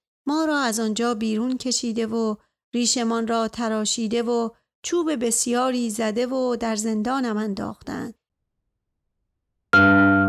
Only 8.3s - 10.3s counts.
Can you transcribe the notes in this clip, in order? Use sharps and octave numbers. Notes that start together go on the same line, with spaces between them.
G2 F6